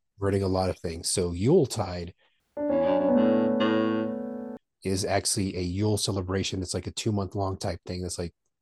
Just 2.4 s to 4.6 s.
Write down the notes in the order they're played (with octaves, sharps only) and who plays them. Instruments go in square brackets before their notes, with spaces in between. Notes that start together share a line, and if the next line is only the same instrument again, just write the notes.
[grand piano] D4
[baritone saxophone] E2 [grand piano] C#4
[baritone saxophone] F#2 [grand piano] D4
[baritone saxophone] F#2 [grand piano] C#4
[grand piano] B3
[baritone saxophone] A2 [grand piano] A3
[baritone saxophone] A2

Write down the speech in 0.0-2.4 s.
converting a lot of things. So Yuletide